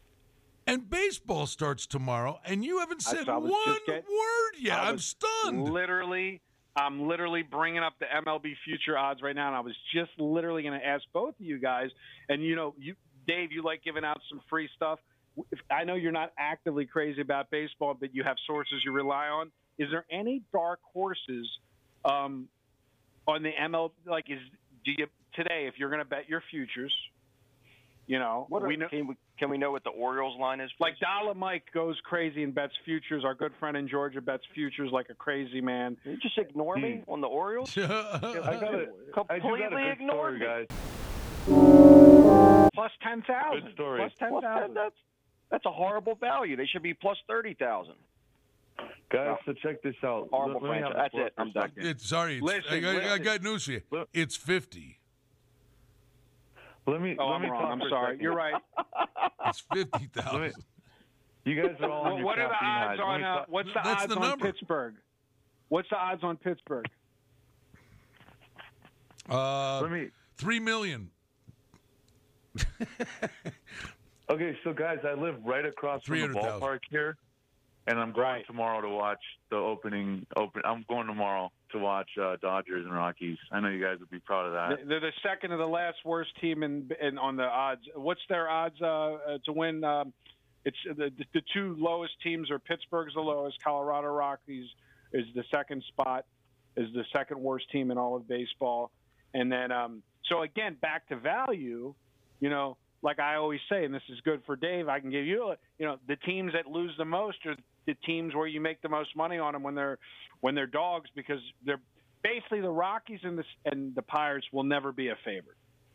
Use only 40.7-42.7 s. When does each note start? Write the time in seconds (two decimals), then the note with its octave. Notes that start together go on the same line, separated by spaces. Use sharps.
41.49 F#2 C#3 F#3 D4
42.21 G#2 D#3 F3 G3 G#3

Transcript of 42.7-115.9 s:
Plus ten thousand. Good story. Plus ten Plus, that, thousand. that's that's a horrible value. They should be plus thirty thousand. Guys, so check this out. Horrible Let me have franchise. the That's it. for a I'm done. It's sorry. It's, Listen, I, got- I listen. got news for you. It's 50. Let me. Oh, let I'm me wrong. I'm sorry. You're right. It's 50,000. You guys are all on Well, your what are the odds on? me Uh, what's the That's odds the on. Pittsburgh? What's the odds on Pittsburgh? Uh, Let me. 3 million. Okay, so guys, I live right across from the 300,000. ballpark here, and I'm going tomorrow to watch the opening. Open. I'm going tomorrow to watch uh, Dodgers and Rockies. I know you guys would be proud of that. They're the second to the last worst team in, in on the odds. What's their odds uh, uh, to win? Um, it's the, the two lowest teams are Pittsburgh's the lowest. Colorado Rockies is the second spot. Is the second worst team in all of baseball. And then, um, so again, back to value. You know, like I always say, and this is good for Dave. I can give you, a, you know, the teams that lose the most are the teams where you make the most money on them when they're when they're dogs because they're basically the Rockies and the and the Pirates will never be a favorite.